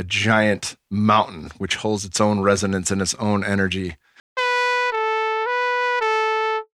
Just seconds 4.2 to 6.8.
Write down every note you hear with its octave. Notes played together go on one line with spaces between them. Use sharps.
B4
A4
B4
A4